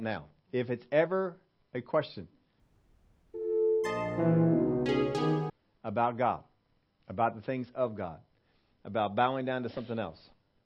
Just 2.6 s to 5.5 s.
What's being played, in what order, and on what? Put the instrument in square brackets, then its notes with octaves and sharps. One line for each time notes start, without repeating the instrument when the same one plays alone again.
[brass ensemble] F4 A4
[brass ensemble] A#1 [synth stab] D#5 A5 C6
[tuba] E3
[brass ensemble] C#2 D#4 [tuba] B2
[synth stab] C#4 G#4
[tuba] D#3 [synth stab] B3 G4 G#4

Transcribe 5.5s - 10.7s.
about God, about the things of God, about bowing down to something else.